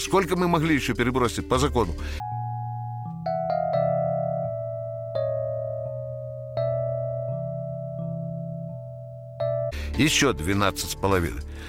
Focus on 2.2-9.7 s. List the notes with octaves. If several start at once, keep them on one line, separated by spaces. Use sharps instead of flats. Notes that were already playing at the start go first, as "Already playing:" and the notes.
Already playing: A#2 F#5 G#5
A#2
C3 E3
E5 F#5
D#5 F5
C3 E3 D5 E5
A#2
A#2 C#5 D#5
B2
B2 D5 E5
C3 E3
C3 E3
B2
B2 D5 E5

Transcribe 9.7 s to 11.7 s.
Еще 12 с половиной.